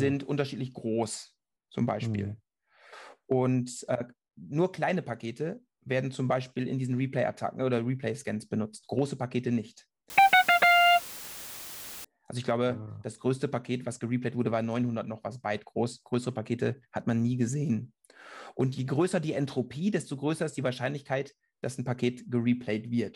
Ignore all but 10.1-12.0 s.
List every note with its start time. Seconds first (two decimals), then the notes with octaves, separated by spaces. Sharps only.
10.18 G5
10.33 F#5
10.49 F5
10.63 F5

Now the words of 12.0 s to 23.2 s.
Also ich glaube, ah. das größte Paket, was gereplayt wurde, war 900 noch was Byte groß. Größere Pakete hat man nie gesehen. Und je größer die Entropie, desto größer ist die Wahrscheinlichkeit, dass ein Paket gereplayt wird